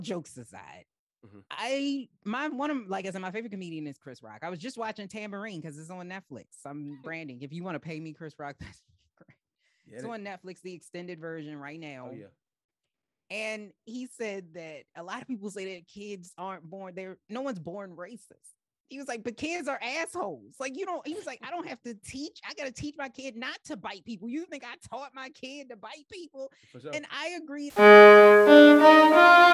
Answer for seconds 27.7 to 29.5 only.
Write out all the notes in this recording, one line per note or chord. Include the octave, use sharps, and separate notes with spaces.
G#3
D4
D#4
F4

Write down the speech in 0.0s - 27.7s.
jokes aside. Mhm. I my one of like I said, my favorite comedian is Chris Rock. I was just watching Tambourine because it's on Netflix. I'm branding. If you want to pay me, Chris Rock, that's great. Get It's it? on Netflix, the extended version right now. Oh yeah. And he said that a lot of people say that kids aren't born, they're no one's born racist. He was like, but kids are assholes. Like, you don't, he was like, I don't have to teach. I got to teach my kid not to bite people. You think I taught my kid to bite people? Sure. And I agree,